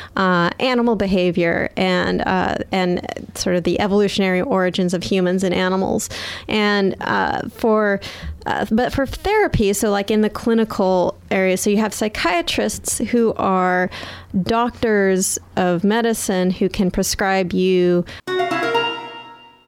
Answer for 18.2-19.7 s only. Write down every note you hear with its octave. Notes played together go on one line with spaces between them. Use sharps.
F#4
F5
E4
A#4
A#5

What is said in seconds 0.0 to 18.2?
uh, animal behavior and uh, and sort of the evolutionary origins of humans and animals. And uh, for uh, but for therapy, so like in the clinical area, so you have psychiatrists who are doctors of medicine who can prescribe you